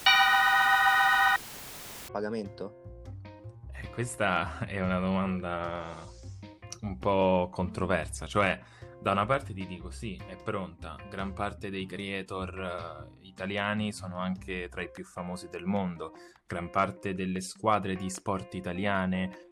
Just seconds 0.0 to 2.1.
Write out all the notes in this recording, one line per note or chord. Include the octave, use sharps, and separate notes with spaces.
G5 B5 D#6 F#6 A#6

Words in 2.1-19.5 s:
pagamento? Eh, questa è una domanda un po' controversa, cioè da una parte ti dico sì, è pronta, gran parte dei creator uh, italiani sono anche tra i più famosi del mondo, gran parte delle squadre di sport italiane